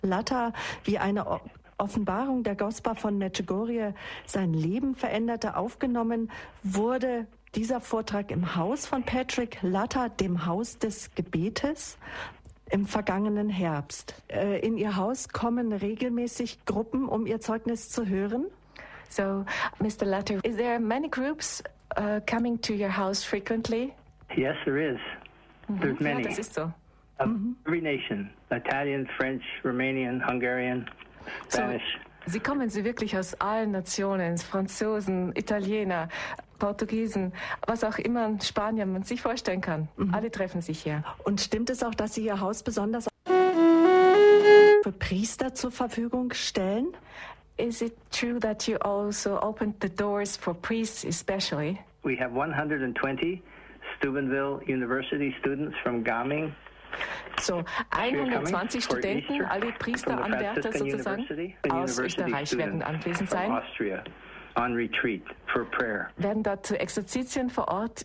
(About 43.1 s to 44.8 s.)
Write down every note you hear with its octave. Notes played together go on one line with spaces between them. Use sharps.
F#4
E4
F#4
G#4
G#4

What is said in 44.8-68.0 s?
für Priester zur Verfügung stellen? Is it true that you also opened the doors for priests especially? We have 120 Steubenville University students from Gaming. So, 120 for Studenten, alle Priesteranwärter sozusagen aus Österreich werden anwesend sein, werden dort zu Exerzitien vor Ort